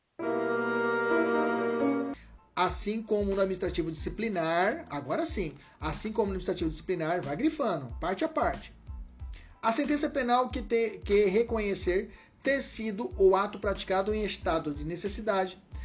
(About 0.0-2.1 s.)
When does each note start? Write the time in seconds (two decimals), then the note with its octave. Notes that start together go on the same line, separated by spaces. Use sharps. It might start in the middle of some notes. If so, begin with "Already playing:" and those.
0.19 B2 G3 A#3 E4
1.11 E4
1.34 D#4
1.80 C#4